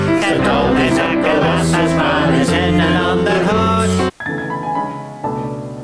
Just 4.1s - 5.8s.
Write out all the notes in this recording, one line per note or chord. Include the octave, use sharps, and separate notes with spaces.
G#6
D2 C#3 E3 A3 A6
G#6
B5
G#5
C#3 G#3 C#4 B5
C#2 B2 A3 D4 A5